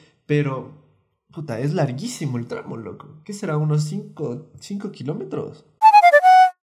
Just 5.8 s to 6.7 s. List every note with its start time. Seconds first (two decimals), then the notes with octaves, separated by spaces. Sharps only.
5.82 A5
5.92 G#5
6.02 F5
6.12 D5
6.22 F#5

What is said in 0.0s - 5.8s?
Pero. Puta, es larguísimo el tramo, loco. ¿Qué será? ¿Unos 5 kilómetros?